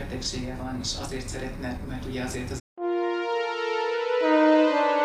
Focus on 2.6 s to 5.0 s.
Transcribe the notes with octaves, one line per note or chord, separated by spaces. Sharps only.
F4 A#4
A4
B4
D#4 C5
D4 C#5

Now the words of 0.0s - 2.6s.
betegsége van, és azért szeretne, mert ugye azért az